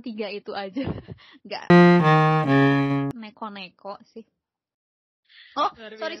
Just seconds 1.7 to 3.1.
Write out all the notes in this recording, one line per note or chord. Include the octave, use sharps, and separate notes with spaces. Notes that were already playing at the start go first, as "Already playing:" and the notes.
Already playing: F3
D#3
C#3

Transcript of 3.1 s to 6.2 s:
neko-neko sih. Oh, sorry